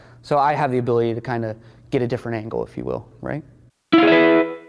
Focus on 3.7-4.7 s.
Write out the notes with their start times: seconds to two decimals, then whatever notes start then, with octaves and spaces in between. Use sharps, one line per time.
3.93 E4
3.98 F5
4.03 G#4
4.07 E5
4.12 B4